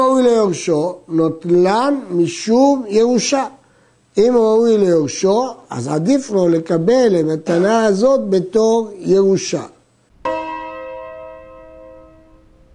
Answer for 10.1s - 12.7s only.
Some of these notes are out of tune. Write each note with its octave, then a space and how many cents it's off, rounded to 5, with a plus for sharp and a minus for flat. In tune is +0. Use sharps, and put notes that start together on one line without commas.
D#4 +45 C5 +0 B5 -45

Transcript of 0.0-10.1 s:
ראוי ליורשו, נוטלן משום ירושה. אם ראוי ליורשו, אז עדיף לו לקבל המתנה הזאת בתור ירושה.